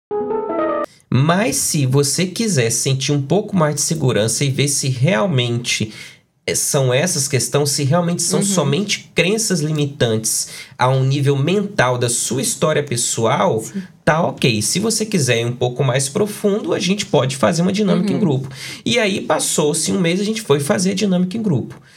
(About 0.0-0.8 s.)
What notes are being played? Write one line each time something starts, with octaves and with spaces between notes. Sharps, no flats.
G#4
B3
A4
E4 E5
D#5
D5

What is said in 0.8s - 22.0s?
Mas se você quiser sentir um pouco mais de segurança e ver se realmente são essas questões, se realmente são uhum. somente crenças limitantes a um nível mental da sua história pessoal, Sim. tá ok. Se você quiser ir um pouco mais profundo, a gente pode fazer uma dinâmica uhum. em grupo. E aí passou-se um mês, a gente foi fazer a dinâmica em grupo.